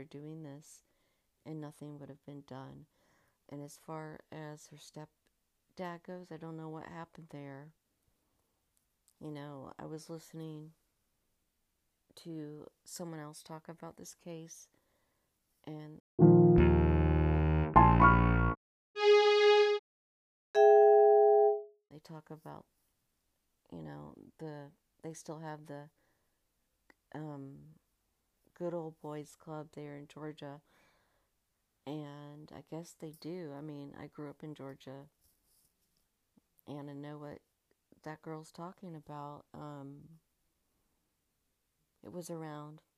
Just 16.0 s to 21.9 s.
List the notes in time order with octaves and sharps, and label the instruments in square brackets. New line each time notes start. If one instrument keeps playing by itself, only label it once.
[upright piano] A#2 D#3 F3
[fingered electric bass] D#2
[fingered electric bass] A#1 [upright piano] G#5 A5 C6
[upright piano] B5 C#6 F6
[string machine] G#4
[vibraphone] G#4 E5 G5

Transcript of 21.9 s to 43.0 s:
they talk about you know the they still have the um, good old boys club there in Georgia and I guess they do. I mean, I grew up in Georgia and I know what that girl's talking about. Um, it was around